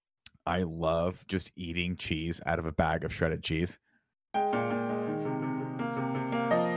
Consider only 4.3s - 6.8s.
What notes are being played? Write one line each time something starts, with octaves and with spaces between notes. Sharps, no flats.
G#3 G5
A#2
A#2
G#3
D#3
C3
C3
C3
A#3
C3
C3
A#3
F3 D#5